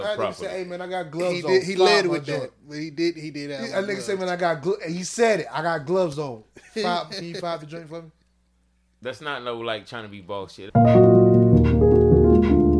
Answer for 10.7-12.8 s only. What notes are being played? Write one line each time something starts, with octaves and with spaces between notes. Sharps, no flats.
A#2 F5
D#5
F#3 F#4
F4
F#3
A#2
D#2
A#3
G#4
A#3 F#4
D#2 F#4
F4
G#3
D2 F4